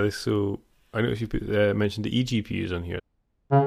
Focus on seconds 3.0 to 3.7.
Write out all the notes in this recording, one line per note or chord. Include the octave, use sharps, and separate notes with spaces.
C#3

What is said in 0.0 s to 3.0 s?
This, so I noticed you put, uh, mentioned the eGPUs on here.